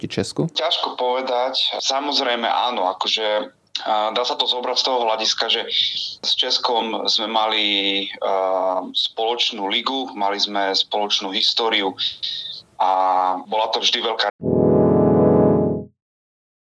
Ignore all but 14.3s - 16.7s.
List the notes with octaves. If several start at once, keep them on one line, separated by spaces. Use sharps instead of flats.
F#2 B2 D3 E3 G#3